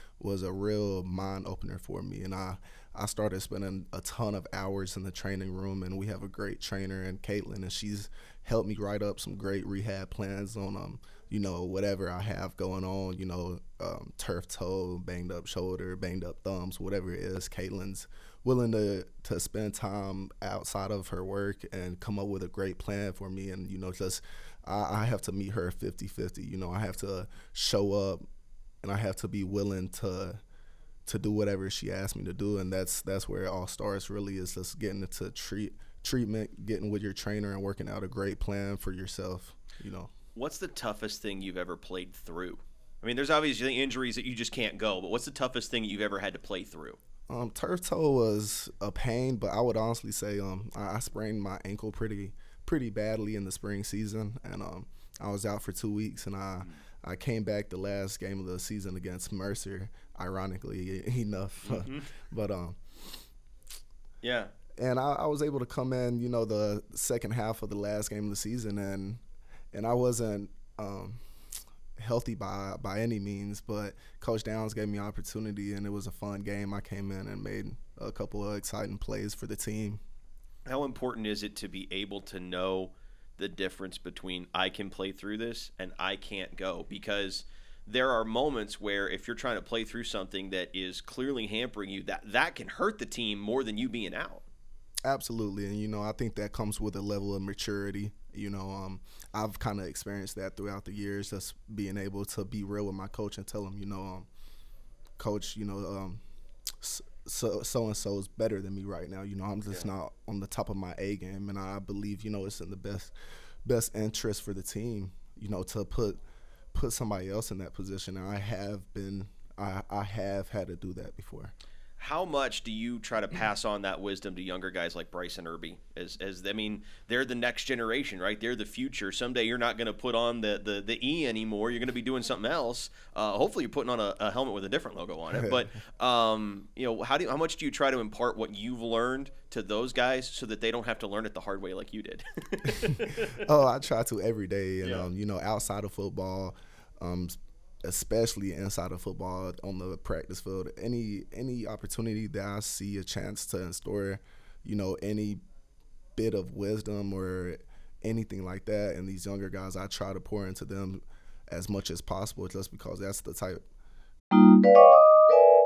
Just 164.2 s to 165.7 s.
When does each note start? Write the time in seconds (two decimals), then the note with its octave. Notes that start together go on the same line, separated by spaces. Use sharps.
164.31 G3 A#3 D#4 F4
164.64 B4 D5 F5
164.75 C#5 D#5 F5 G5 C#6 D6
164.92 D#5 D6 D#6
165.29 A#4 B4 D5 E5 G#5